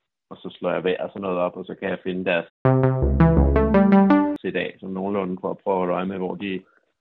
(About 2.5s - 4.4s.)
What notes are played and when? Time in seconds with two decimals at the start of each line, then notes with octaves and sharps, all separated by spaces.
2.65 C3
2.83 C3
3.02 C#2
3.20 E3
3.37 C#2
3.56 A3
3.74 G3
3.92 G3
4.10 D4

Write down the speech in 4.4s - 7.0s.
CDA som nogenlunde for at prøve at holde øje med, hvor de,